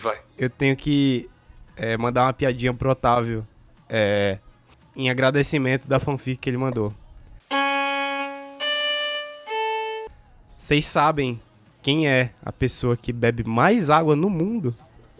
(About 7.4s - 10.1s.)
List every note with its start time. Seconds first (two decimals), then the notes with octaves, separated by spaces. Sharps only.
7.51 C#4
8.60 D5
9.47 A4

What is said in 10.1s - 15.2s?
Vocês sabem quem é a pessoa que bebe mais água no mundo?